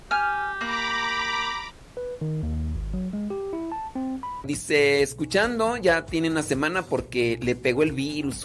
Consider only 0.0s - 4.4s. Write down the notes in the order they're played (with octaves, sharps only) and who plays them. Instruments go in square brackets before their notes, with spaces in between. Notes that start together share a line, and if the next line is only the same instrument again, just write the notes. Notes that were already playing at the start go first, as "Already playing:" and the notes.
[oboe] G4 [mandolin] G#5 F6
[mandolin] A#3 F#6 [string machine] A#5 B5 D6
[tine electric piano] B4
D#3
D#2
G#1
F#3
G#3
G4
E4
A5
C4
B5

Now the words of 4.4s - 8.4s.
dice, escuchando, ya tiene una semana porque le pegó el virus,